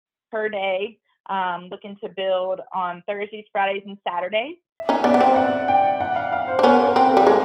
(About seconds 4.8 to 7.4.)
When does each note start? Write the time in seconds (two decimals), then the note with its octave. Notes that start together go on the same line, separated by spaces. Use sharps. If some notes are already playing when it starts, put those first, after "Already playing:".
Already playing: E5
4.89 C#4 D#4
5.04 B3 D5
5.14 B3
5.21 C4
5.36 F#5
5.68 G5
6.01 F#5
6.16 F5
6.32 F5
6.48 C5
6.59 D4
6.63 B3 C#4 A#4
6.86 A#4
6.96 C4 B4
7.11 A4
7.17 G3 G#4
7.27 G#3 A4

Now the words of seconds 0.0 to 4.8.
per day, um, looking to build on Thursdays, Fridays, and Saturdays.